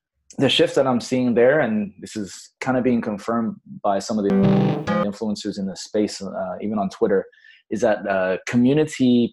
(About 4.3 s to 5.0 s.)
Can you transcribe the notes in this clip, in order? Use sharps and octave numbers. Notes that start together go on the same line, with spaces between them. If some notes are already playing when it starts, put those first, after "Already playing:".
Already playing: G3 B3
C3 D#3
F3 G#3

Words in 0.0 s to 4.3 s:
the shift that I'm seeing there, and this is kind of being confirmed by some of the